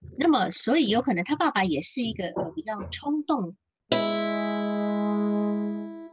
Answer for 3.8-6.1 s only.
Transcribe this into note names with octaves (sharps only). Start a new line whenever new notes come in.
G#3 E4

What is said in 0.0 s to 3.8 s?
那么，所以有可能他爸爸也是一个呃比较冲动、